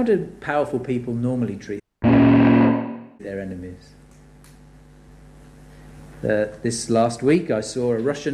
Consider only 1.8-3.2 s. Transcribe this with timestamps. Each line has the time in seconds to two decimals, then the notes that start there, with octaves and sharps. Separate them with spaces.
2.04 A#2 A#3 C#4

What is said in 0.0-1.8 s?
do powerful people normally treat